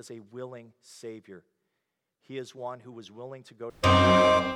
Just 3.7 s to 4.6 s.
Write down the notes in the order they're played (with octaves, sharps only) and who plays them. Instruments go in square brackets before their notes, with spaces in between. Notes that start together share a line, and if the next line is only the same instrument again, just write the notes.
[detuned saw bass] F#2 [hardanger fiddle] C4 [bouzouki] D#4 [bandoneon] C5 D6